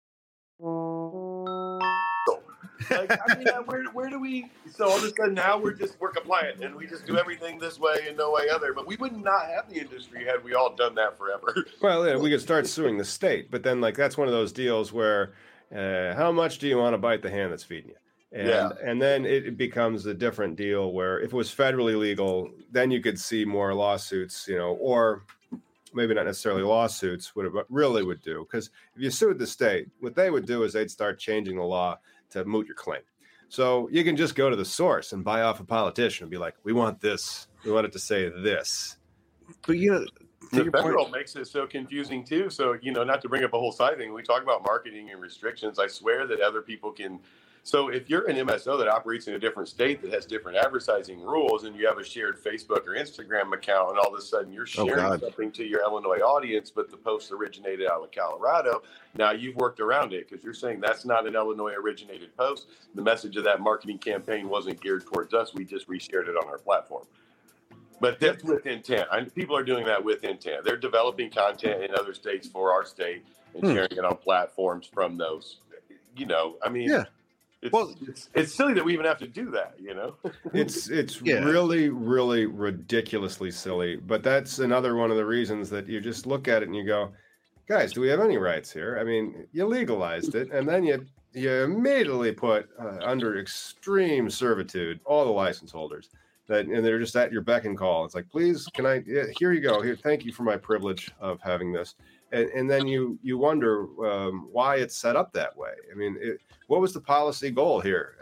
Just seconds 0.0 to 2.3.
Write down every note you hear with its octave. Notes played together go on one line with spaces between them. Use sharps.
E3
F#3
E6
A#5 C#6 A6